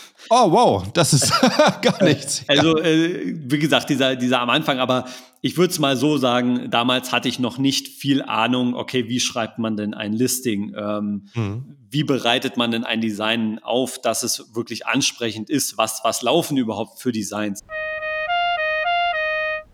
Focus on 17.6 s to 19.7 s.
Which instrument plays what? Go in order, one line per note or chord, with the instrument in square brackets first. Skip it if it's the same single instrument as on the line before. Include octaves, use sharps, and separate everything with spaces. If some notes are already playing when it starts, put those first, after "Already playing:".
[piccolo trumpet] D#5
D#5
F5
D#5
F5
D#5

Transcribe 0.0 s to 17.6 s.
Oh, wow, das ist gar nichts. Also, äh, wie gesagt, dieser, dieser am Anfang, aber ich würde es mal so sagen, damals hatte ich noch nicht viel Ahnung, okay, wie schreibt man denn ein Listing? Ähm, mhm. Wie bereitet man denn ein Design auf, dass es wirklich ansprechend ist? Was, was laufen überhaupt für Designs?